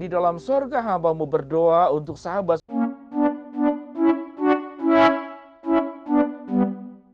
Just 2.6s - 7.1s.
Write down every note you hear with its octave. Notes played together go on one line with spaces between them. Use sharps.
A#3 C#4
B3 D4
B3 D4
C#4 E4
D4 F#4
C#4 E4
C#4 E4
B3 D4
G3 B3